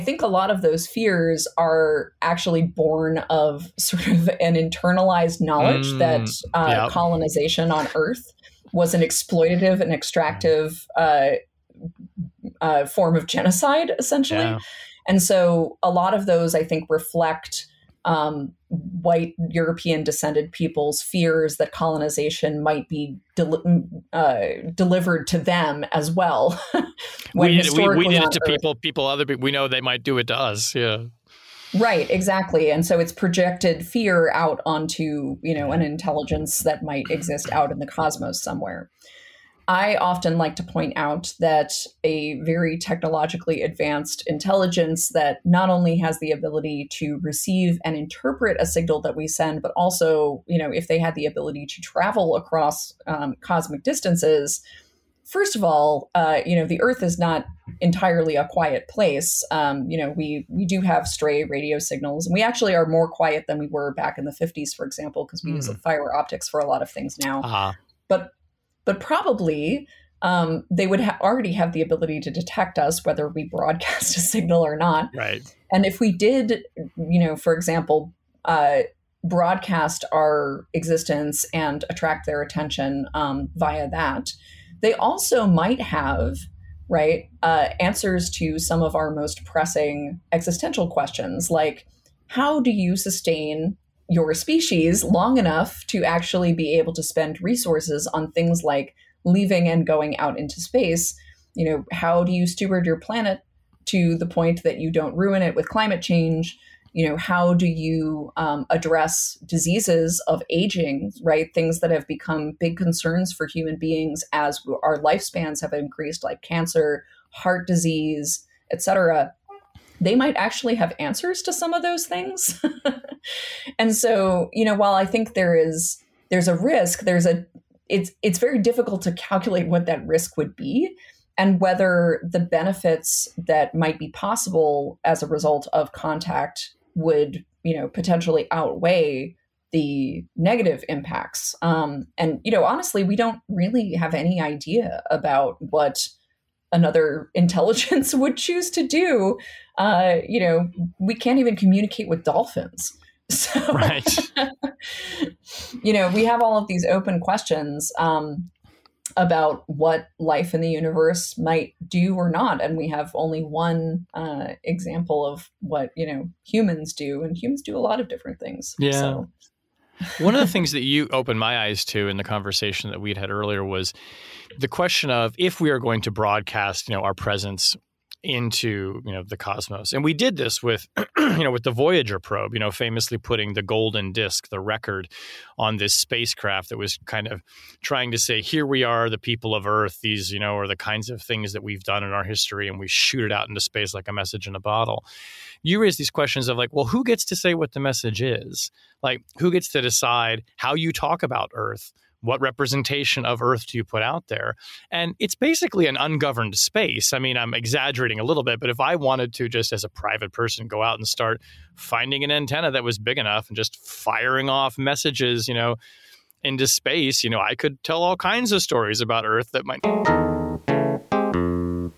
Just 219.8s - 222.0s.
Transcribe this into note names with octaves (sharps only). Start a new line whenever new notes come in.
F#3 G#3 A3
E2 D#3 A4 A#4 D#5 A#5
C#3 E3 A3
G#3 C4 G4
F2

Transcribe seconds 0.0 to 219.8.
think a lot of those fears are actually born of sort of an internalized knowledge mm, that uh, yep. colonization on Earth was an exploitative and extractive uh, form of genocide, essentially. Yeah. And so a lot of those, I think, reflect um, white European descended people's fears that colonization might be del- uh, delivered to them as well. we did, we, we did it to Earth. people, people, other people, we know they might do it to us. Yeah. Right, exactly. And so it's projected fear out onto, you know, an intelligence that might exist out in the cosmos somewhere. I often like to point out that a very technologically advanced intelligence that not only has the ability to receive and interpret a signal that we send, but also, you know, if they had the ability to travel across um, cosmic distances, first of all, uh, you know, the Earth is not entirely a quiet place. Um, you know, we we do have stray radio signals, and we actually are more quiet than we were back in the 50s, for example, because we mm. use hmm. fiber optics for a lot of things now. Uh-huh. But but probably um, they would ha- already have the ability to detect us whether we broadcast a signal or not. Right. And if we did, you know, for example, uh, broadcast our existence and attract their attention um, via that, they also might have right uh, answers to some of our most pressing existential questions, like how do you sustain your species long enough to actually be able to spend resources on things like leaving and going out into space. You know, how do you steward your planet to the point that you don't ruin it with climate change? You know, how do you um, address diseases of aging, right? Things that have become big concerns for human beings as our lifespans have increased, like cancer, heart disease, etc they might actually have answers to some of those things. and so, you know, while I think there is there's a risk, there's a it's it's very difficult to calculate what that risk would be and whether the benefits that might be possible as a result of contact would, you know, potentially outweigh the negative impacts. Um, and you know, honestly, we don't really have any idea about what another intelligence would choose to do. Uh, you know, we can't even communicate with dolphins. So, right. you know, we have all of these open questions um, about what life in the universe might do or not, and we have only one uh, example of what you know humans do, and humans do a lot of different things. Yeah. So. One of the things that you opened my eyes to in the conversation that we'd had earlier was the question of if we are going to broadcast, you know, our presence into you know the cosmos. And we did this with you know with the voyager probe you know famously putting the golden disk the record on this spacecraft that was kind of trying to say here we are the people of earth. These you know are the kinds of things that we've done in our history and we shoot it out into space like a message in a bottle. You raise these questions of like well who gets to say what the message is? Like who gets to decide how you talk about earth what representation of Earth do you put out there? And it's basically an ungoverned space. I mean, I'm exaggerating a little bit, but if I wanted to just as a private person go out and start finding an antenna that was big enough and just firing off messages, you know, into space, you know, I could tell all kinds of stories about Earth that might